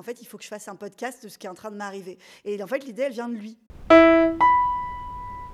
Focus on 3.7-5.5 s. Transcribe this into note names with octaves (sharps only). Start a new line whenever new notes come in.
E4
B5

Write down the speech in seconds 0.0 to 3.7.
fait, il faut que je fasse un podcast de ce qui est en train de m'arriver. Et en fait, l'idée, elle vient de lui.